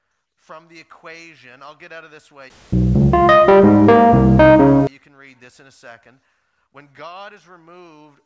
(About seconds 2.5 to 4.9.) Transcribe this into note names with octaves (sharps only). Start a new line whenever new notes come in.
B1
C#2
F4
D#5
G3
G#2
A#3
C2
D#4
C#3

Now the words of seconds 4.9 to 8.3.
You can read this in a second. When God is removed